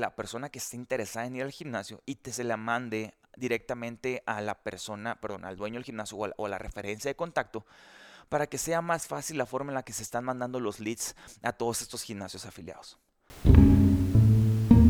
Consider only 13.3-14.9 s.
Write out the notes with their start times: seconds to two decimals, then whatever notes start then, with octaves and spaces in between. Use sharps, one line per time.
13.45 D1 G#1 D#2 C3
13.58 F#2 G#3 C#4
14.15 A2
14.71 D#2 A2 A#3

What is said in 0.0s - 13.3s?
la persona que está interesada en ir al gimnasio y te se la mande directamente a la persona, perdón, al dueño del gimnasio o o a la referencia de contacto para que sea más fácil la forma en la que se están mandando los leads a todos estos gimnasios afiliados.